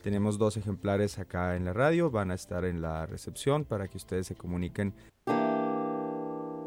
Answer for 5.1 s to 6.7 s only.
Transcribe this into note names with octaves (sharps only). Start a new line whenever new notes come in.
E3 A#3 D4 G4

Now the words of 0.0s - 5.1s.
Tenemos dos ejemplares acá en la radio, van a estar en la recepción para que ustedes se comuniquen